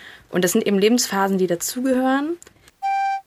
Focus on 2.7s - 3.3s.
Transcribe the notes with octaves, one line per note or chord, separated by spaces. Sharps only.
G5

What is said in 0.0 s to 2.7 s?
Und das sind eben Lebensphasen, die dazugehören